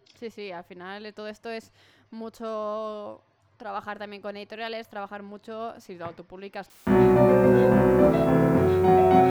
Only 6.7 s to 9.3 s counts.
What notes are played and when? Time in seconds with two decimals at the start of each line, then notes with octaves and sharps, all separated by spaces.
6.87 C2 B2 F#3
7.15 C2 B2 F#3 D5
7.29 C5
7.43 C2 B2 F#3 C5
7.53 B4
7.62 C5
7.72 C2 B2 F#3
7.99 D2 C3 E3 D5
8.13 E5
8.27 D2 C3 E3
8.55 F#2 F#3
8.83 F#3 F#5
8.88 F#2
8.97 E5
9.11 C3 F#3 F#5